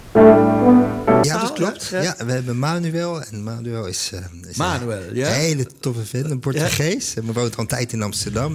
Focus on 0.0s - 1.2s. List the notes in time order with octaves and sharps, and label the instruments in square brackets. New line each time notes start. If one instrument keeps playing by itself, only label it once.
[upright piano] A2 G3 D4 G4 [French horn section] A3
[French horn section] B3
[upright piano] B2 G3 C#4 E4 A4